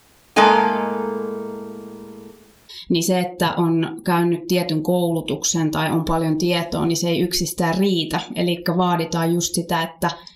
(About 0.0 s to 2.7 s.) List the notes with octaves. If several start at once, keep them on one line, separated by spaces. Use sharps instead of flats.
A2 G#3 A#3 A4 D#5 G#5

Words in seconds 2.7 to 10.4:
niin se, että on käynyt tietyn koulutuksen tai on paljon tietoa, niin se ei yksistään riitä. Eli vaaditaan just sitä, että